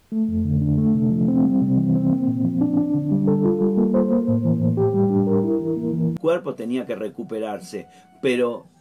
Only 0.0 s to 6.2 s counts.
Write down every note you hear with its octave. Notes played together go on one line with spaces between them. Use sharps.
A3
F2
D3
D4
A3
C3
F3
C4
G3
C3
E3
C4
A#3
A#2
F3
D4
D4
D3
G3
A4
F4
G3
A#3
C5
A#3
A2
E3
A2
G4
G3
D4
A#4
E4
E3
A#3
E3